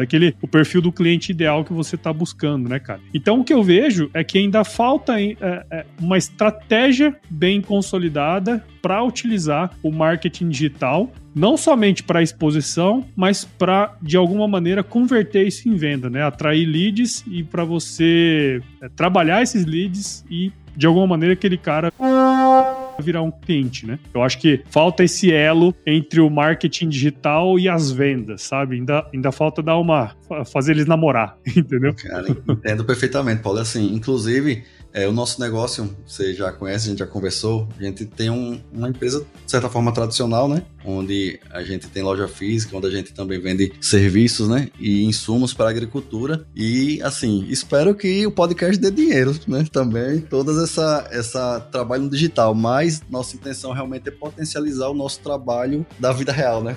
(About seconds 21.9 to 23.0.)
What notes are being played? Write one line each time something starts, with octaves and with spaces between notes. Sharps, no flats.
C4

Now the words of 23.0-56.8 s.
virar um cliente, né? Eu acho que falta esse elo entre o marketing digital e as vendas, sabe? Ainda, ainda falta dar uma. fazer eles namorar, entendeu? Cara, entendo perfeitamente, Paulo. Assim, inclusive, é, o nosso negócio, você já conhece, a gente já conversou, a gente tem um, uma empresa, de certa forma, tradicional, né? Onde a gente tem loja física, onde a gente também vende serviços, né? E insumos para a agricultura. E, assim, espero que o podcast dê dinheiro, né? Também, todas essa, essa trabalho no digital. Mas nossa intenção realmente é potencializar o nosso trabalho da vida real, né?